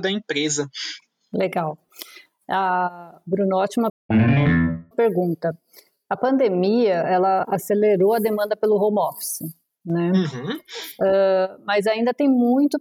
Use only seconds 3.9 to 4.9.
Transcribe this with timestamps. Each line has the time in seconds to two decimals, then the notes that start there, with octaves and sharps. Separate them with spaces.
4.10 A2
4.19 A#2
4.28 C#3
4.37 D3
4.46 E2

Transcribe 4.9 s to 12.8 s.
pergunta. A pandemia, ela acelerou a demanda pelo home office, né? Uhum. Uh, mas ainda tem muito